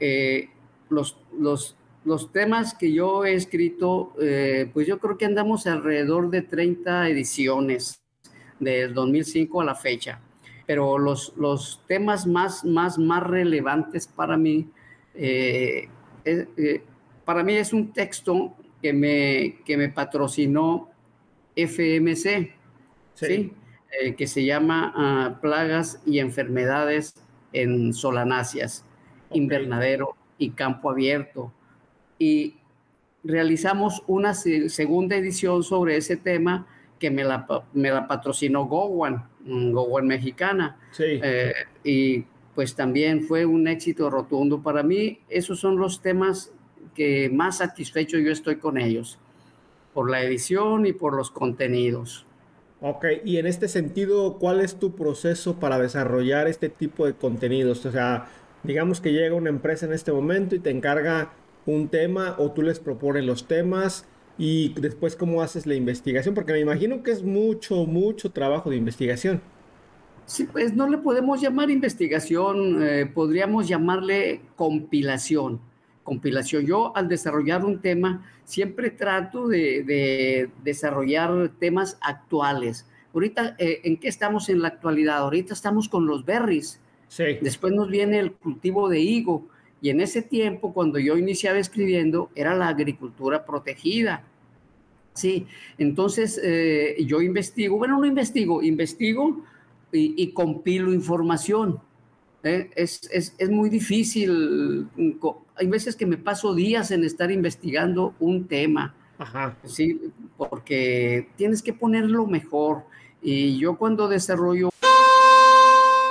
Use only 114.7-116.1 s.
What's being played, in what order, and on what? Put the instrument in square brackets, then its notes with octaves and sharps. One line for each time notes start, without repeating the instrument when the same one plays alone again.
[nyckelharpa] C5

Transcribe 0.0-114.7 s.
eh, los, los, los, temas que yo he escrito, pues yo creo que andamos alrededor de 30 ediciones del 2005 a la fecha. Pero los, los temas más, más, más relevantes para mí, para mí es un texto que me, que me patrocinó FMC, ¿sí? Eh, que se llama ah, Plagas y Enfermedades en Solanáceas, Invernadero y Campo Abierto. Y realizamos una segunda edición sobre ese tema que me la, me la patrocinó Gowan, Gowan mexicana. Sí. Eh, y pues también fue un éxito rotundo. Para mí, esos son los temas que más satisfecho yo estoy con ellos, por la edición y por los contenidos. Ok, y en este sentido, ¿cuál es tu proceso para desarrollar este tipo de contenidos? O sea, digamos que llega una empresa en este momento y te encarga un tema o tú les propones los temas y después cómo haces la investigación, porque me imagino que es mucho, mucho trabajo de investigación. Sí, pues no le podemos llamar investigación, eh, podríamos llamarle compilación. Compilación. Yo al desarrollar un tema siempre trato de, desarrollar temas actuales. Ahorita, eh, ¿en qué estamos en la actualidad? Ahorita estamos con los berries. Sí. Después nos viene el cultivo de higo. Y en ese tiempo, cuando yo iniciaba escribiendo, era la agricultura protegida. Sí, entonces eh, yo investigo, bueno, no investigo, investigo y, compilo información. ¿eh? Es, es, es, muy difícil, hay veces que me paso días en estar investigando un tema, Ajá. ¿sí? porque tienes que ponerlo mejor. Y yo cuando desarrollo